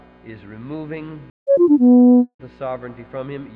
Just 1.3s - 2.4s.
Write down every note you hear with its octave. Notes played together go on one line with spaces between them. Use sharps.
C#5
F4
D4
B3